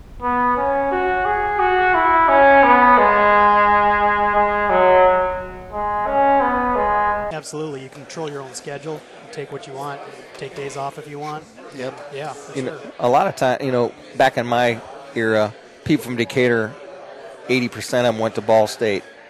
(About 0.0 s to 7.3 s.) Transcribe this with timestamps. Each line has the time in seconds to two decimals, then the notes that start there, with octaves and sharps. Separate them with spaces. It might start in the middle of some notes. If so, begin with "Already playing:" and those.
0.22 B3
0.57 C#4
0.91 F#4
1.25 G#4
1.59 F#4
1.94 E4
2.28 C#4
2.63 B3
2.97 G#3
4.35 G#3
4.70 F#3
5.72 G#3
6.06 C#4
6.41 B3
6.76 G#3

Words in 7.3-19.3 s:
Absolutely, you control your own schedule. Take what you want. Take days off if you want. Yep. Yeah, for You sure. know, a lot of time, you know, back in my era, people from Decatur, 80% of them went to Ball State.